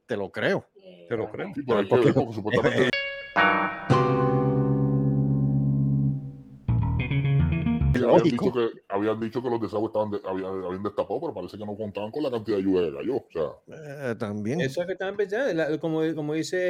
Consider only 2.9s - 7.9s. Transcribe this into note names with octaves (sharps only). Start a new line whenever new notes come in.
C#5
G2 E3 F#3 D#4 A#4
C#2 C3 B3 F#4 G4 C6
A#1
D#1
B2
C#3
C#3
E2
E3
A#3
C#2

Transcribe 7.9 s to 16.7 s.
es habían, dicho que, habían dicho que los desagües estaban de- habían, habían destapado, pero parece que no contaban con la cantidad de lluvia que cayó. O sea, Eh, también. Eso es que están pensando, la- como, como dice